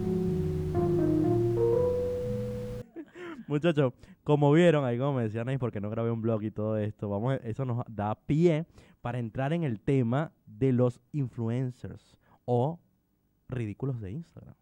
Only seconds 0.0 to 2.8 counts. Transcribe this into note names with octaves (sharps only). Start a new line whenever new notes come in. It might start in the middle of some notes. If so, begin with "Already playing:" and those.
Already playing: G#2 F3 G#3 F#4
F2 D#3 F#3
G#2 D#3 F#3 F4
D#4
A#2 F#3 F4
A#4
F#2 C#3 F#3 B4
A#2 G#3